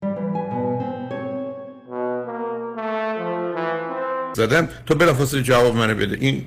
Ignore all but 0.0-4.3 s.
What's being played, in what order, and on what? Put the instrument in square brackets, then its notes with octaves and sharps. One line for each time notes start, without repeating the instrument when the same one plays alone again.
[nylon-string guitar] G3
E3
G#5
B2
C4
C#5
[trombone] B2
A#3
A3
F3
E3
C4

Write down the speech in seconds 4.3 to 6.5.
زدم تو بلافاصله جواب منو بده. این